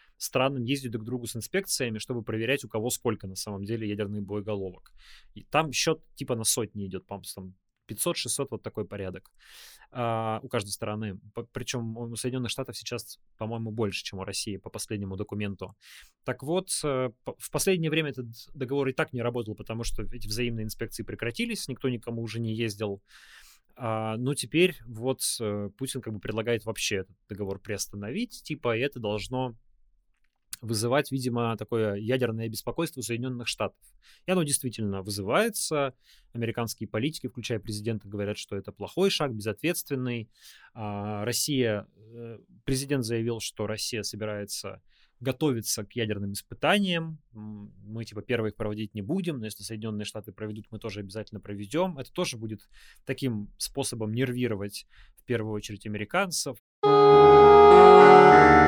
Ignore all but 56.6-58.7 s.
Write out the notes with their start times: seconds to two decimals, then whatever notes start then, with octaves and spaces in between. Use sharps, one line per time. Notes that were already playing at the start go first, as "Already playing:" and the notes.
56.83 D3 G#4
57.12 D#2
57.41 A#3
57.71 F#3
58.00 D3
58.29 D#2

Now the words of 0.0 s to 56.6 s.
странам ездить друг к другу с инспекциями, чтобы проверять, у кого сколько на самом деле ядерных боеголовок. И там счет типа на сотни идет, по там 500-600, вот такой порядок а, у каждой стороны. Причем у Соединенных Штатов сейчас, по-моему, больше, чем у России по последнему документу. Так вот, э, в последнее время этот договор и так не работал, потому что эти взаимные инспекции прекратились, никто никому уже не ездил. А, но теперь вот э, Путин как бы предлагает вообще этот договор приостановить, типа, и это должно вызывать, видимо, такое ядерное беспокойство Соединенных Штатов. И оно действительно вызывается. Американские политики, включая президента, говорят, что это плохой шаг, безответственный. А Россия, президент заявил, что Россия собирается готовиться к ядерным испытаниям. Мы, типа, первые их проводить не будем, но если Соединенные Штаты проведут, мы тоже обязательно проведем. Это тоже будет таким способом нервировать, в первую очередь, американцев.